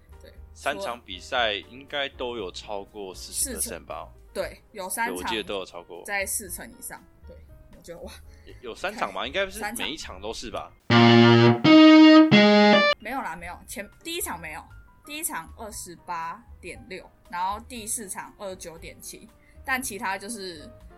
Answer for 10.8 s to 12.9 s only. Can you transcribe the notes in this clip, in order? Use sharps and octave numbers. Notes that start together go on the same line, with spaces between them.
A#2
D#4
G#3
D5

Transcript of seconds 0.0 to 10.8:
对，三场比赛应该都有超过四成吧？对，有三场，我记得都有超过在四成以上。对，我觉得哇，有三场吗？应该不是每一场都是吧？